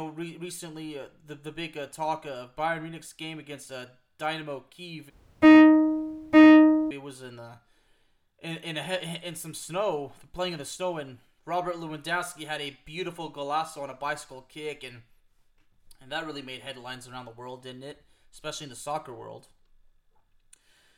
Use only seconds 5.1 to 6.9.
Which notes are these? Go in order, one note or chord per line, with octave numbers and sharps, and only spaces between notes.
D#4
D#4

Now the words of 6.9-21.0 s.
it was in the in in, a, in some snow, playing in the snow, and Robert Lewandowski had a beautiful golazo on a bicycle kick, and and that really made headlines around the world, didn't it? especially in the soccer world.